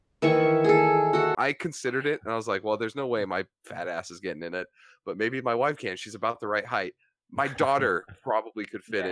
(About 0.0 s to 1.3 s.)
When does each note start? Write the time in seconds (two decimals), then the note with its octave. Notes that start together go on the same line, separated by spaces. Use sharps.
0.22 D#3 E3 E5 C#6
0.64 G#4 A4
1.13 F#4 A4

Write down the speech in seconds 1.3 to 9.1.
I considered it, and I was like, well, there's no way my fat ass is getting in it, but maybe my wife can. She's about the right height. My daughter probably could fit Yeah.